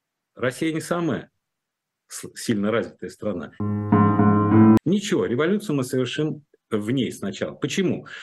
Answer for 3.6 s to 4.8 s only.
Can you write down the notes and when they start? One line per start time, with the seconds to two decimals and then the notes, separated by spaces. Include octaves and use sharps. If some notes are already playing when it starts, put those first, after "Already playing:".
Already playing: G#2
3.92 G#2
4.19 G#2
4.51 A2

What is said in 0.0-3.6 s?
Россия не самая сильно развитая страна.